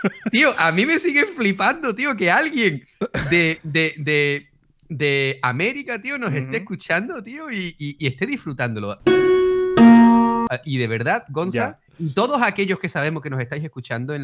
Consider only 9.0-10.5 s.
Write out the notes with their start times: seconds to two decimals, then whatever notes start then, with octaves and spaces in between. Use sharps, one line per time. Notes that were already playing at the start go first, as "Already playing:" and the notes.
9.07 F#4
9.77 A#3